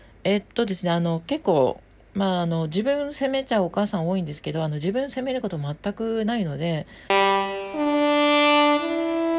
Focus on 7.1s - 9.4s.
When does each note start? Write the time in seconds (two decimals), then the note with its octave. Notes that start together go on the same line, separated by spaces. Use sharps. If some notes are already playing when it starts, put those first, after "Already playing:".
Already playing: G3
7.75 D4
8.80 E4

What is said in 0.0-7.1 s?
えっとですね、あの、結構、まあ、あの、自分責めちゃうお母さん多いんですけど、あの、自分責めること全くないので、